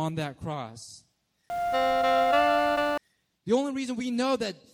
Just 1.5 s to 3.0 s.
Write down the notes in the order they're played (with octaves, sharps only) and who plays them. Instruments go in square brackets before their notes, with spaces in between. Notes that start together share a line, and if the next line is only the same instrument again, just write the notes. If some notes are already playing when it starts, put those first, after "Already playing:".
Already playing: [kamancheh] F5
[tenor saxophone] C4
C4
D4
D4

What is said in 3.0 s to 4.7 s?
The only reason we know that